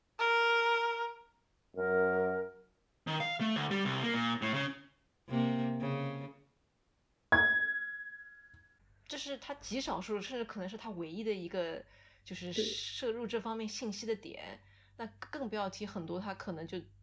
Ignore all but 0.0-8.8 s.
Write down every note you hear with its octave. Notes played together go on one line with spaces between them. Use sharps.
A#4
F#2 A#4
D#3
F5
A3
D2
G3
C2
A#3
A#2
A2
C#3
C3 A#3
C#3
G#6